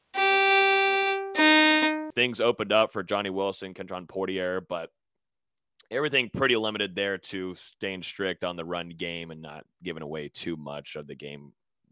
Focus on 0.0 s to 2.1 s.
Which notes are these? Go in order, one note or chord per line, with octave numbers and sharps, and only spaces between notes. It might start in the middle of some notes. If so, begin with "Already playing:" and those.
G4
D#4